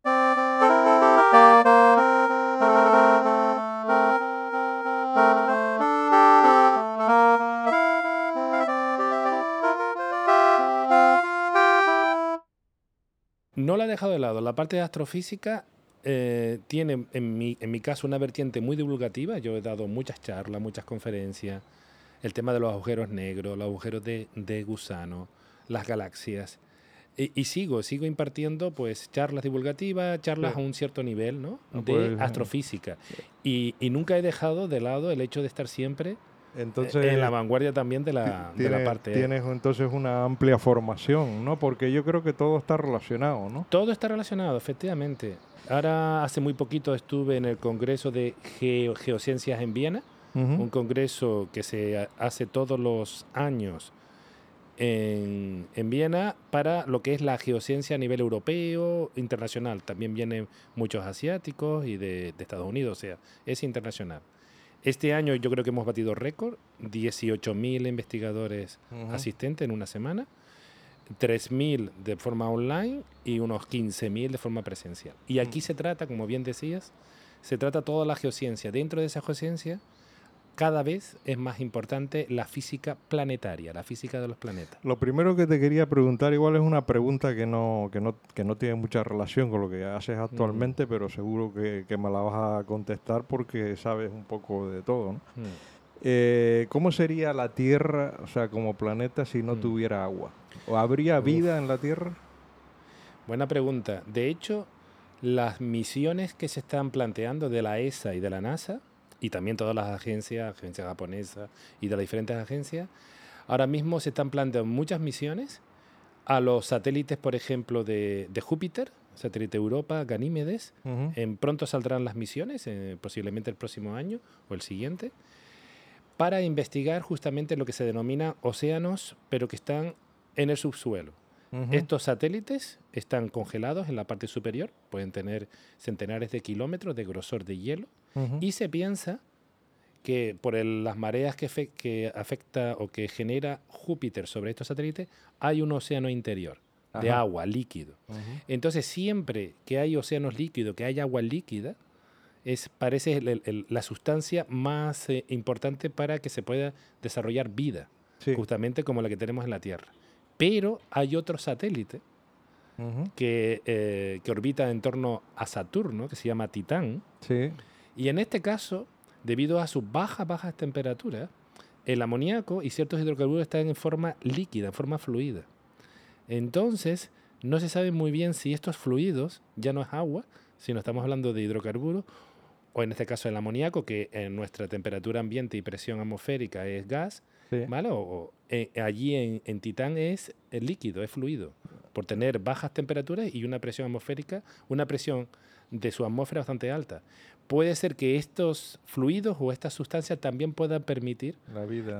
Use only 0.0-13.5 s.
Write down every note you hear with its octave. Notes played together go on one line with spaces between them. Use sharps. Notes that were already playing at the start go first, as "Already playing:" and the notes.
C4 D5
C4
A4
E4 A#4
A4
G4 A4
A#4
A#3 D5
A#3 C5
C4 A#4
C4
A3 A#4
A4
A#4
A4
C4 A#4
A3 A4
A3
C4 A#4
C4
C4
C4
A3 A#4
A#4
A3 C5
D4 A4
G4 A4
C4 A4
A3
A4
A#3 A#4
A#3
E5
E4 F5
E4
C4
F5
E5
C4 D5
G4 D5
E5
D5
E4
F4 A#4
A#4
F4 C5
D5
G4 E5
C4
F4 F5
F4
G4 G5
E4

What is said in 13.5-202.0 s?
No la he dejado de lado. La parte de astrofísica eh, tiene en mi, en mi caso una vertiente muy divulgativa. Yo he dado muchas charlas, muchas conferencias. El tema de los agujeros negros, los agujeros de, de gusano, las galaxias. Y, sigo, sigo impartiendo pues charlas divulgativas, charlas a un cierto nivel, ¿no? Ah, de pues, astrofísica. Y, y, nunca he dejado de lado el hecho de estar siempre entonces, en la vanguardia también de la, de la parte. Tienes entonces una amplia formación, ¿no? Porque yo creo que todo está relacionado, ¿no? Todo está relacionado, efectivamente. Ahora, hace muy poquito estuve en el Congreso de Geociencias en Viena, un congreso que se hace todos los años en, en, Viena para lo que es la geociencia a nivel europeo, internacional. También vienen muchos asiáticos y de, Estados Unidos, o sea, es internacional. Este año yo creo que hemos batido récord, 18.000 investigadores asistentes en una semana, 3.000 de forma online y unos 15.000 de forma presencial. Y aquí mm. se trata, como bien decías, se trata toda la geociencia. Dentro de esa geociencia cada vez es más importante la física planetaria, la física de los planetas. Lo primero que te quería preguntar, igual es una pregunta que no, que no, que no tiene mucha relación con lo que haces actualmente, pero seguro que, me la vas a contestar porque sabes un poco de todo. ¿no? Eh, ¿Cómo sería la Tierra, o sea, como planeta, si no tuviera agua? ¿O habría vida en la Tierra? Buena pregunta. De hecho, las misiones que se están planteando de la ESA y de la NASA, y también todas las agencias, agencias japonesas y de las diferentes agencias, ahora mismo se están planteando muchas misiones a los satélites, por ejemplo, de, Júpiter, satélite Europa, Ganímedes. en, pronto saldrán las misiones, eh, posiblemente el próximo año o el siguiente, para investigar justamente lo que se denomina océanos, pero que están en el subsuelo. Estos satélites están congelados en la parte superior, pueden tener centenares de kilómetros de grosor de hielo, y se piensa que por las mareas que, que, afecta o que genera Júpiter sobre estos satélites, hay un océano interior de agua, líquido. Entonces, siempre que hay océanos líquidos, que hay agua líquida, es, parece la sustancia más eh, importante para que se pueda desarrollar vida, justamente como la que tenemos en la Tierra. Pero hay otro satélite que, eh, que, orbita en torno a Saturno, que se llama Titán. Y en este caso, debido a sus bajas, bajas temperaturas, el amoníaco y ciertos hidrocarburos están en forma líquida, en forma fluida. Entonces, no se sabe muy bien si estos fluidos ya no es agua, sino estamos hablando de hidrocarburos, o en este caso el amoníaco, que en nuestra temperatura ambiente y presión atmosférica es gas, ¿vale? O, eh, allí en, Titán es líquido, es fluido, por tener bajas temperaturas y una presión atmosférica, una presión de su atmósfera bastante alta. Puede ser que estos fluidos o estas sustancias también puedan permitir la vida.